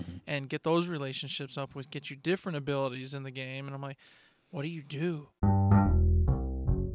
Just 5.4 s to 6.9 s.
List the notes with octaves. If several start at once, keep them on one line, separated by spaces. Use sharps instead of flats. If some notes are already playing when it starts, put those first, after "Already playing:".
G2
G2
E1
C2
F#1